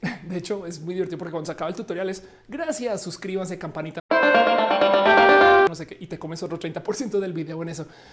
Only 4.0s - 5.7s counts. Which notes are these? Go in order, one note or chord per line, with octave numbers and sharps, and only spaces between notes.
E4 C5
D4
A#3
A#3
A3
G3
G3
G3
A3 G4
A#3
D4
F4